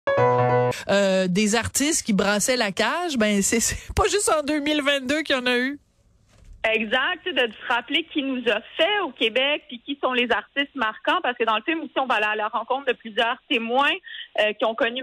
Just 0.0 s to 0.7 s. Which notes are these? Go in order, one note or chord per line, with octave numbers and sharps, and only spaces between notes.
C#5
B2 B4
B2
B4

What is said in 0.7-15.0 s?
euh, des artistes qui brassaient la cage, ben c'est pas juste en 2022 qu'il y en a eu. Exact, de se rappeler qui nous a fait au Québec, puis qui sont les artistes marquants, parce que dans le film aussi, on va aller à la rencontre de plusieurs témoins euh, qui ont connu